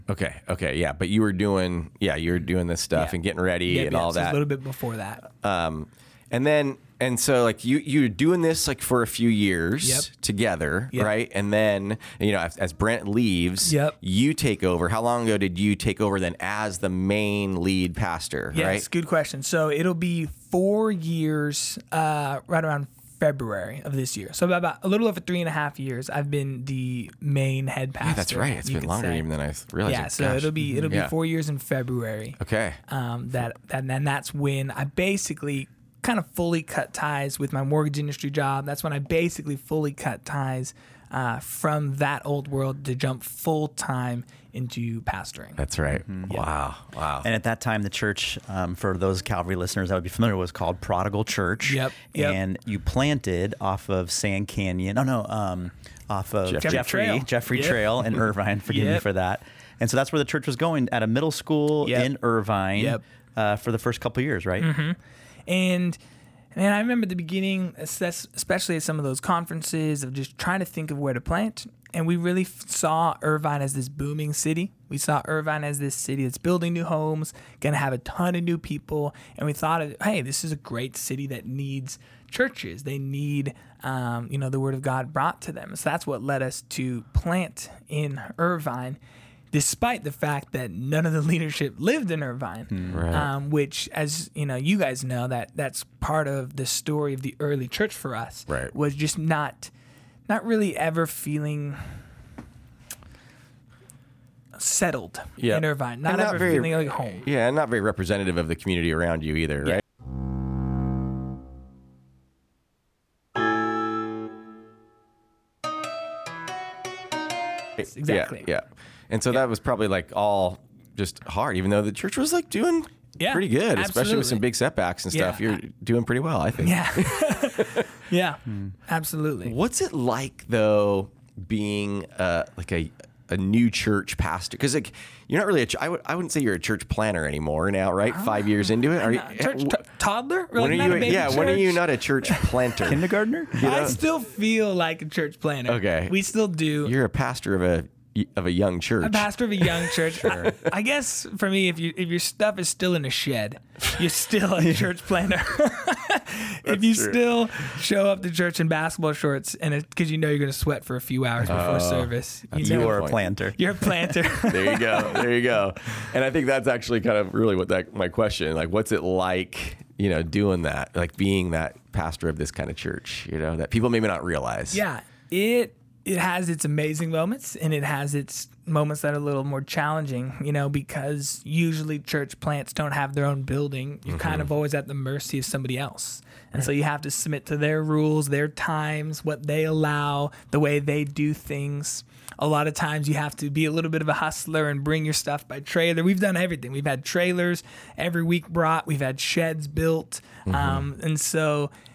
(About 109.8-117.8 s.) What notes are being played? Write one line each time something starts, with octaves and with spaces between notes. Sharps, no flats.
C2
A2 F#4 G#5 E6 G#6 A6
D#4
E5
E3
F#4
F#4
D#4
F4
E5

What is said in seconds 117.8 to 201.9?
Yes, exactly. Yeah. yeah. And so that was probably like all just hard, even though the church was like doing Yeah, pretty good, especially with some big setbacks and stuff. Yeah. You're doing pretty well, I think. Yeah. yeah. Absolutely. What's it like though being uh, like a a new church pastor? Because like you're not really a ch- I would I wouldn't say you're a church planter anymore now, right? Five years into it, are you? Church t- toddler? Or when like are not a you? baby Yeah, when are you not a church planter? Kindergartner? I still feel like a church planter. Okay. We still do. You're a pastor of a of a young church. a pastor of a young church. I, I guess for me, if you if your stuff is still in a shed, you're still a church planter. if you true. still show up to church in basketball shorts and because you know you're going to sweat for a few hours before oh, service, you know You are a planter. you're a planter. there you go. There you go. And I think that's actually kind of really what that my question. Like, what's it like, you know, doing that, like being that pastor of this kind of church, you know, that people maybe not realize. Yeah, it it has its amazing moments and it has its moments that are a little more challenging, you know, because usually church plants don't have their own building. You're kind of always at the mercy of somebody else. And so you have to submit to their rules, their times, what they allow, the way they do things. A lot of times you have to be a little bit of a hustler and bring your stuff by trailer. We've done everything. We've had trailers every week brought. We've had sheds built. Um, and so